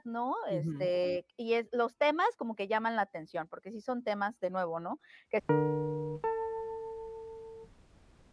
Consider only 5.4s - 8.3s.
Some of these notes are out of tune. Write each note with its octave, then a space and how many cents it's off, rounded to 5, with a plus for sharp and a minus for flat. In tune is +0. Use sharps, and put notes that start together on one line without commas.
D3 +25 A#4 +30
A4 +35 A5 +20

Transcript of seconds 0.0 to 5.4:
¿no? Este, y es, los temas como que llaman la atención, porque sí son temas, de nuevo, ¿no? Que